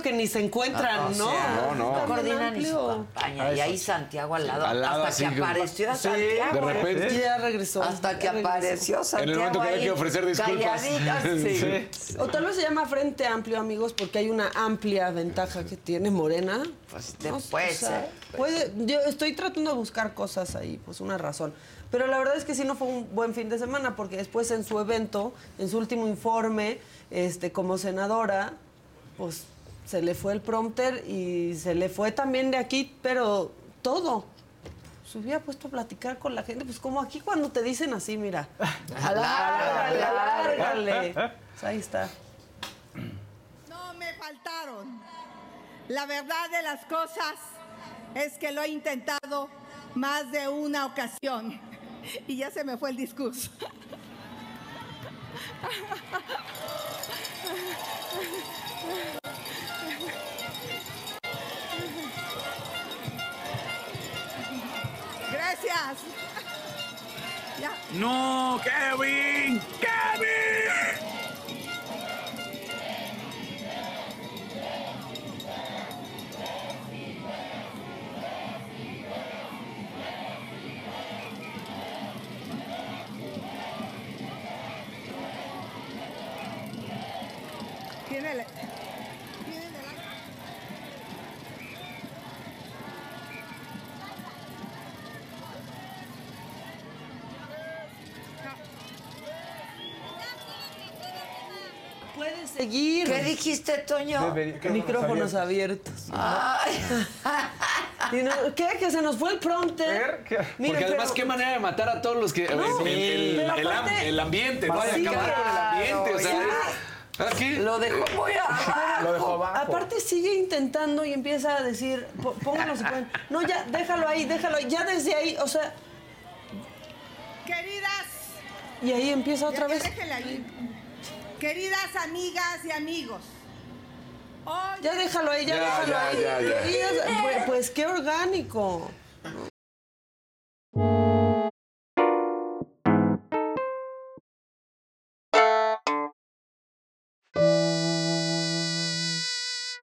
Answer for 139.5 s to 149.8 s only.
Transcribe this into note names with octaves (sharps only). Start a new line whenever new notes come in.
G2 A3 A#3 G#4
D4 F4 F#4 A#4 B4 D5
G#2 E3 B3
D#4 A4
C5
A3 A4 F5 F#5
D3
E3 B4 D5